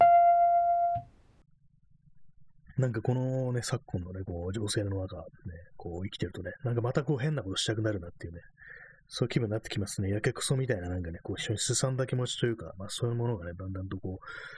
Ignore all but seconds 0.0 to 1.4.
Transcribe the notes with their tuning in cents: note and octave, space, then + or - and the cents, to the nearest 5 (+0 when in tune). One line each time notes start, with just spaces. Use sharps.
F5 -15